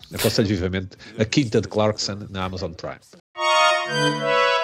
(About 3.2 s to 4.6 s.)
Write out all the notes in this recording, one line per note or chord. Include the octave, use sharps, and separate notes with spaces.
F4 D#5 A#5 C#6
D3 A3 B4 G6
B4 C#5 E5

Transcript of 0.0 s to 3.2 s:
Aconselho vivamente a Quinta de Clarkson na Amazon Prime.